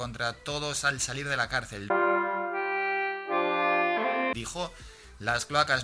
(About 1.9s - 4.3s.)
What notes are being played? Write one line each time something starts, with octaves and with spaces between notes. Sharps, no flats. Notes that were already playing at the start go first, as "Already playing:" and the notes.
Already playing: G3 F4
G4
F3 D4 F4 G4
A3
C4